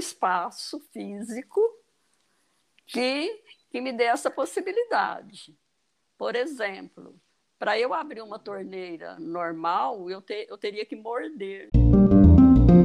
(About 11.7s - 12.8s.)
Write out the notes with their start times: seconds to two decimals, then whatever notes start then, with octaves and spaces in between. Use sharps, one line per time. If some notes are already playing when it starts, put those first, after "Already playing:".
11.74 A#1
11.93 G3
12.11 G2
12.24 E2
12.38 C4
12.56 A#1
12.69 F3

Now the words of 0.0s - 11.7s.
espaço físico que, que me dê essa possibilidade. Por exemplo, para eu abrir uma torneira normal, eu, te, eu teria que morder